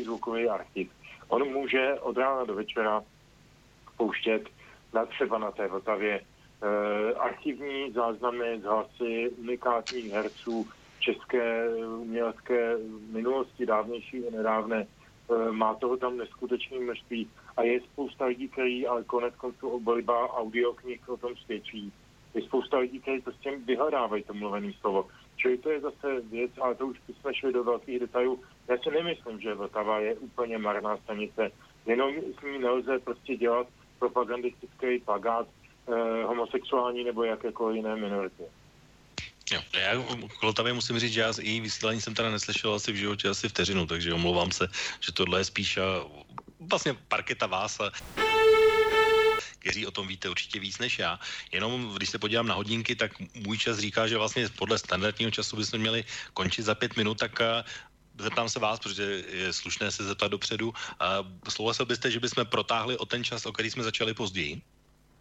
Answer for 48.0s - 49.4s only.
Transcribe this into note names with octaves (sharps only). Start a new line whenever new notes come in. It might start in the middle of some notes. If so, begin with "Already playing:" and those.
A4
A4